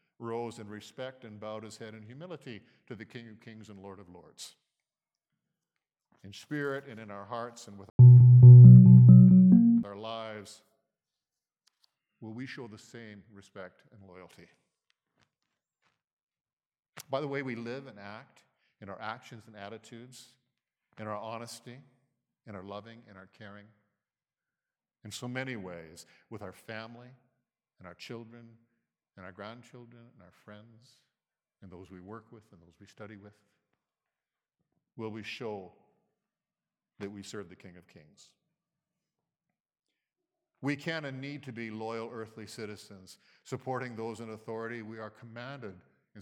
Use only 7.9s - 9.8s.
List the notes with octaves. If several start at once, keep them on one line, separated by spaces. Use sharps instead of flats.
B2
B2
B2
F#3
B2
F#3
F#3
A#3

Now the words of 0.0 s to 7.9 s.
rose in respect and bowed his head in humility to the King of Kings and Lord of Lords. In spirit and in our hearts and with